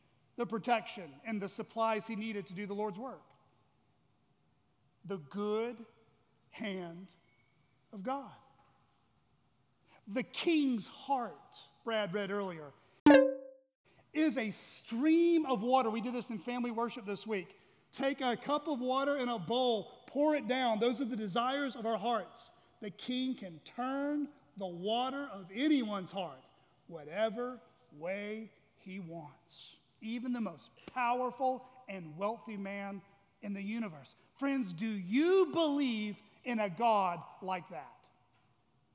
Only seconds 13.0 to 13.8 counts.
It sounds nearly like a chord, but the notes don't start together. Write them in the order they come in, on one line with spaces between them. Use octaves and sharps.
D4 C#5 C5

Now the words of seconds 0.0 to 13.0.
the protection, and the supplies he needed to do the Lord's work? The good hand of God. The king's heart, Brad read earlier,